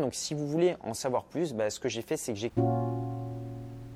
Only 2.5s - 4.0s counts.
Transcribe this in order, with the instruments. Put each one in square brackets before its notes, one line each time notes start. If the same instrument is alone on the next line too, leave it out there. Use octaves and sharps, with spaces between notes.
[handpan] A#2 C#4 F4 F#4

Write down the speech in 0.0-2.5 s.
Donc si vous voulez en savoir plus, bah, ce que j'ai fait, c'est que j'ai